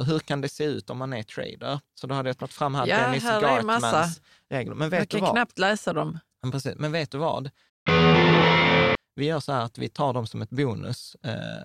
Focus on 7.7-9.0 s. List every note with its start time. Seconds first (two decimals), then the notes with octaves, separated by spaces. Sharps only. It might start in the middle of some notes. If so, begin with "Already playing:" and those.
7.88 E3 G#4 B4
8.14 F4 A4
8.27 E3 B4
8.40 F4 A4
8.67 A3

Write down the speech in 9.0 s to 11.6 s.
Vi gör så här att vi tar dem som ett bonus, eh,